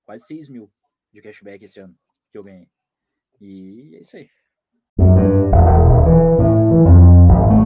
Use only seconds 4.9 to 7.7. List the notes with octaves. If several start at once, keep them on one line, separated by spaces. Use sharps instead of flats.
F#2
G2
E1
E1
D#1
E3
A2
E3
F2
G#1
A3